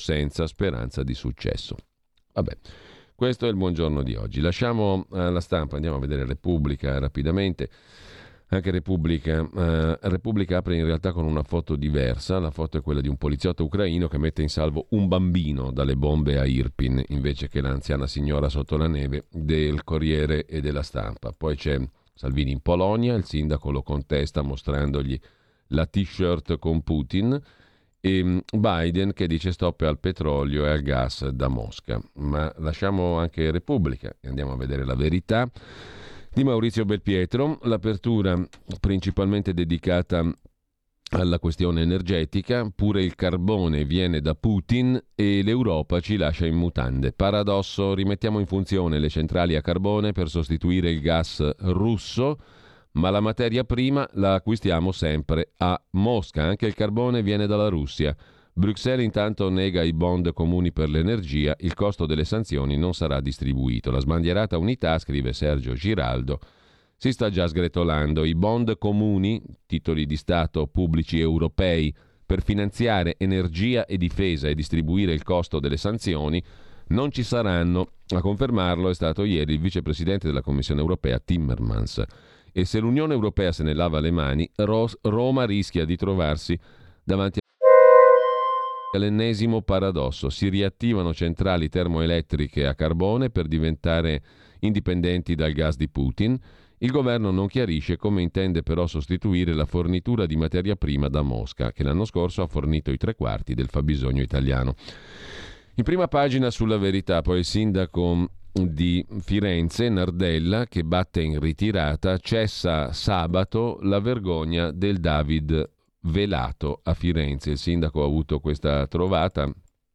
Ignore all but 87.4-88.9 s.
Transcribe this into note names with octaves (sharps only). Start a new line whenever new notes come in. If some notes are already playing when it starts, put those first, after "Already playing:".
B4 C5 D#5
C6